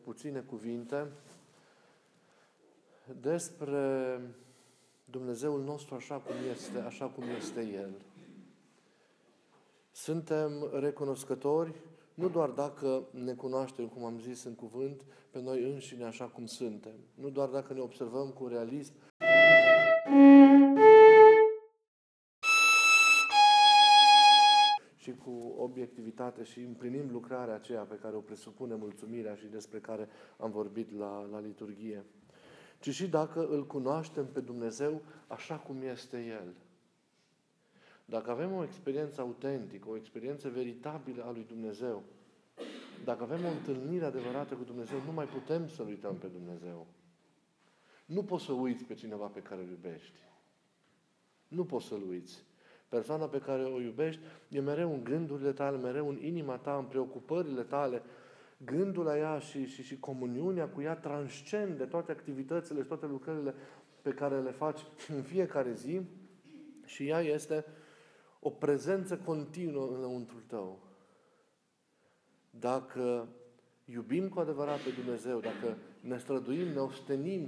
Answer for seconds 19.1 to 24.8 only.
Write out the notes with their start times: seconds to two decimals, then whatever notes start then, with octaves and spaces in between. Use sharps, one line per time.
19.25 E5
20.09 C#4
20.79 A4
22.46 E6
23.32 G#5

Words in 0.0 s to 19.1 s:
puține cuvinte despre Dumnezeul nostru așa cum este, așa cum este El. Suntem recunoscători nu doar dacă ne cunoaștem, cum am zis în cuvânt, pe noi înșine așa cum suntem. Nu doar dacă ne observăm cu realism